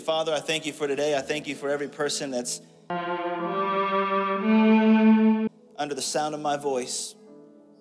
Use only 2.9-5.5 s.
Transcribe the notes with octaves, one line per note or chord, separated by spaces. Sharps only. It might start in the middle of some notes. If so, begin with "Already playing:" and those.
Already playing: F3
G3
A3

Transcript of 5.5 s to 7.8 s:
under the sound of my voice.